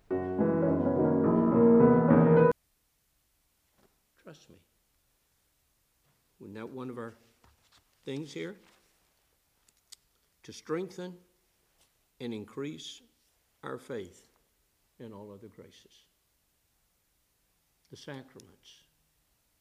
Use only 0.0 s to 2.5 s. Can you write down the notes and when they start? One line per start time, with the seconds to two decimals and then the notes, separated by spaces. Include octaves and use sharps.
0.11 F#2 F#4
0.38 E3 G#3
0.62 C#4
0.67 F#2 D#4
0.79 B3
0.86 C#4
0.96 D#3 F#3 A#3 D#4
1.05 C#4
1.24 A#1 E4
1.52 A#2 A#3 C#4
1.80 E1 B3
2.08 E2 D#3 C#4
2.26 A#4
2.37 B4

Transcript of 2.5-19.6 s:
Trust me. Wasn't that one of our things here? To strengthen and increase our faith in all other graces. The sacraments,